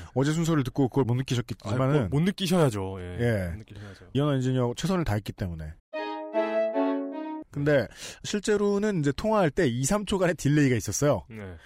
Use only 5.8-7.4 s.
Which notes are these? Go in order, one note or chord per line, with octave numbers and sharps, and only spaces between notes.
D#4 G#4 D#5
A3 E4 G#4 E5
A3 C#4 F#4
D#4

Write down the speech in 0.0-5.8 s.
어제 순서를 듣고 그걸 못 느끼셨겠지만은 아, 뭐, 못 느끼셔야죠. 예. 예. 못 느끼셔야죠. 이현아 엔지니어 최선을 다했기 때문에.